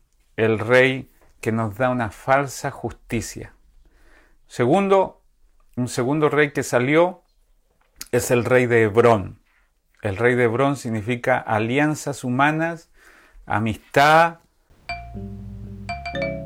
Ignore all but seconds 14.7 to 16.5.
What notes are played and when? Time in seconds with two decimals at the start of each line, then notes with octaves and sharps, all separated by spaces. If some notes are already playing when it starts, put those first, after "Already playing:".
14.89 A#1 F5
15.14 G#2 G3
15.39 A#1
15.64 G#2 G3
15.89 C#2 F5
16.06 F5
16.14 C3 E3 G3 C#4 C#5
16.22 E5